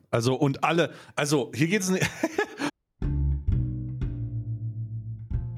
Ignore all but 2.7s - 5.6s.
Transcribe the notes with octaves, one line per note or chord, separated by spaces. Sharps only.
C#2 D4
B1 G2
A#1 A2
A#2 F3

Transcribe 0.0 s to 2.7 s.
Also, und alle, also hier geht es nicht.